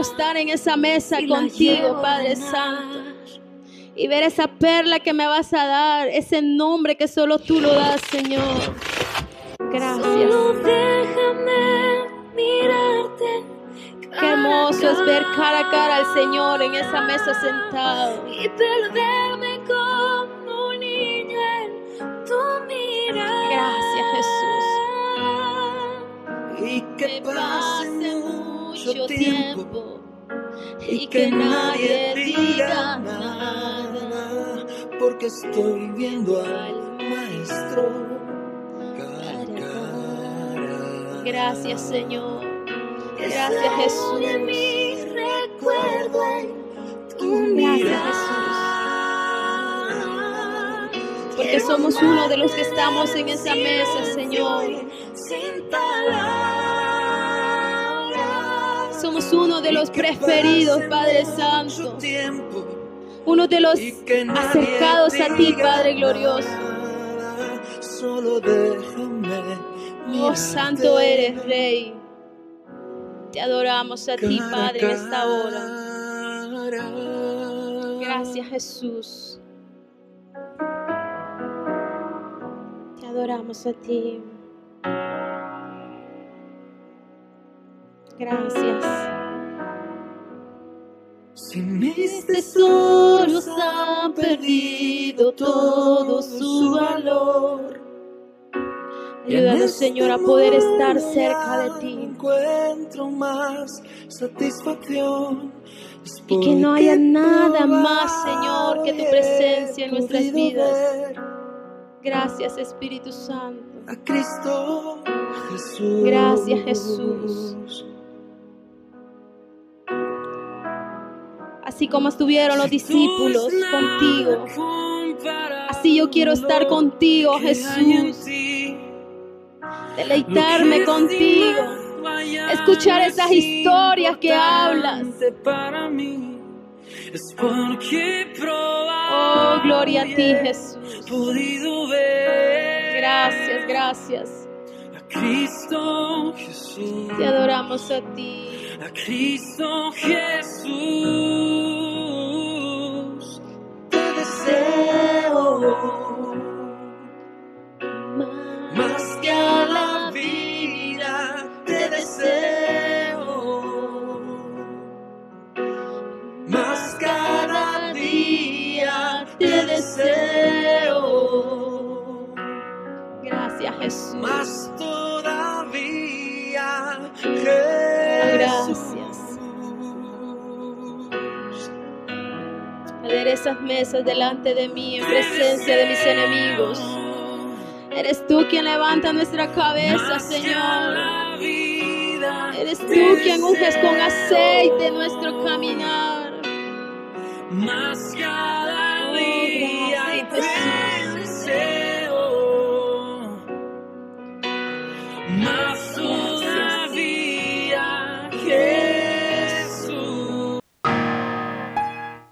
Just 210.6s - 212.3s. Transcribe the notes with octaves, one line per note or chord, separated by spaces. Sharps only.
G#1 A#2 D#3 D#6
G#5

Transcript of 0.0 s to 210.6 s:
estar en esa mesa contigo, Padre. Santo. Y ver esa perla que me vas a dar, ese nombre que solo tú lo das, Señor. Gracias. Solo déjame mirarte. Hermoso es ver cara a cara al Señor en esa mesa sentado. y perderme como un niño en tu mirada. Gracias, Jesús. Y que pase pase mucho tiempo y que nadie diga nada. porque estoy viendo al maestro cara a cara. Gracias, Señor. Gracias, Jesús. de mi recuerdo en tu Gracias, mirada. Porque somos uno de los que estamos en esa mesa, Señor. Somos uno de los preferidos, Padre Santo. Uno de los acercados a ti, Padre glorioso. Solo déjame Oh, santo eres, Rey. Te adoramos a ti, Padre, en esta hora. Gracias, Jesús. Te adoramos a ti. Gracias. Si mis Tesoros han perdido todo su valor. Ayúdanos, Señor, a poder estar cerca de ti. Encuentro más satisfacción. Y que no haya nada más, Señor, que tu presencia en nuestras vidas. Gracias, Espíritu Santo. A Cristo Jesús. Gracias, Jesús. Así como estuvieron los discípulos contigo. Así yo quiero estar contigo, Jesús. Deleitarme contigo. Escuchar esas historias que hablas. Para mí es porque Oh, gloria a ti, Jesús. podido ver Gracias, gracias. a Cristo Jesús. Te adoramos a ti. a Cristo Jesús. Te deseo Aderezas mesas delante de mí en presencia de mis enemigos. Eres tú quien levanta nuestra cabeza, Señor. Eres tú quien unges con aceite nuestro caminar. Más cada día